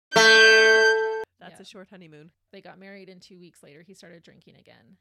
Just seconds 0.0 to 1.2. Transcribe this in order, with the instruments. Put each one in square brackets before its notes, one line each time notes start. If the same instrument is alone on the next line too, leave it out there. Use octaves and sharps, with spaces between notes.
[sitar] A3 [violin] G6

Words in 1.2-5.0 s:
that's Yeah. a short honeymoon. They got married, and two weeks later, he started drinking again.